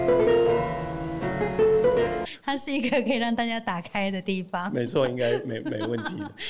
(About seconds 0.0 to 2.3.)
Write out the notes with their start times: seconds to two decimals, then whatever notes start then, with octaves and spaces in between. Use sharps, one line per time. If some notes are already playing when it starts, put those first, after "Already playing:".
Already playing: F2 C3 F3
0.08 B4
0.19 A4
0.27 A#4
0.45 D#2 C#3 E3
1.21 D2 C#3 F#3
1.41 G#4
1.59 A4
1.84 B4
1.97 D2 D3 F3 A#4